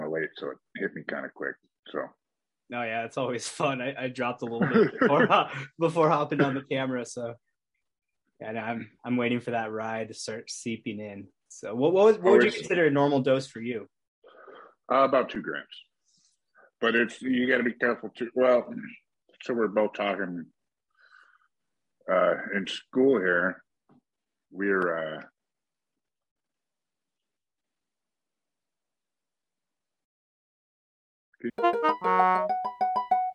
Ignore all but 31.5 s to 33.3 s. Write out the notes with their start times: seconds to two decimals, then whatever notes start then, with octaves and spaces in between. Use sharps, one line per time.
31.58 F4 A#4
31.73 A#4
31.83 D#4
31.89 B5
32.03 F#3 A#4
32.19 F#5
32.35 D#5
32.49 F#5
32.65 B5
32.81 F#5
32.96 B5
33.11 F#5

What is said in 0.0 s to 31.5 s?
of late, so it hit me kind of quick. So. No, yeah, it's always fun. I, I dropped a little bit before, before hopping on the camera, so yeah, no, I'm I'm waiting for that ride to start seeping in. So, what what, was, what would you consider a normal dose for you? Uh, about two grams but it's you got to be careful too. Well, so we're both talking uh, in school here. We're uh, can